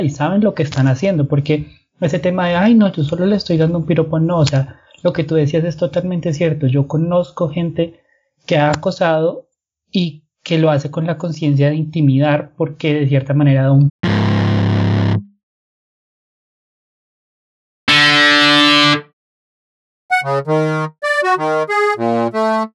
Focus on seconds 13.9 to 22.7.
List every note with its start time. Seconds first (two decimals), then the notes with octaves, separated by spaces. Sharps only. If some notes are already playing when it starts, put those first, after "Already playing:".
14.04 G#2 F3
17.89 D3
20.11 F#5
20.24 C#3
20.47 D#3
21.03 D5
21.24 F#4
21.38 D#3
21.69 G#4
21.97 A#2
22.34 A3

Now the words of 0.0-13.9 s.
y saben lo que están haciendo, porque ese tema de, ay, no, yo solo le estoy dando un piropo, no, o sea, lo que tú decías es totalmente cierto. Yo conozco gente que ha acosado y que lo hace con la conciencia de intimidar porque de cierta manera da un